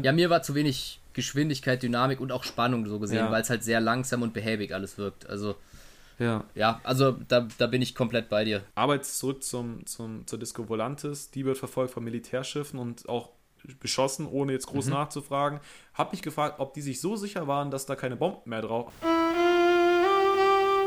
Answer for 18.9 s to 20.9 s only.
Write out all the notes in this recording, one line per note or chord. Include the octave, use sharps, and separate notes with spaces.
E4
F4
G4
G4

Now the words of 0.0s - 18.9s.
ja, mir war zu wenig Geschwindigkeit, Dynamik und auch Spannung so gesehen, Ja. weil es halt sehr langsam und behäbig alles wirkt. Also ja. ja, also da, da bin ich komplett bei dir. Aber jetzt zurück zum, zum, zur Disco Volantis. Die wird verfolgt von Militärschiffen und auch beschossen, ohne jetzt Mhm. groß nachzufragen. Hab mich gefragt, ob die sich so sicher waren, dass da keine Bomben mehr drauf,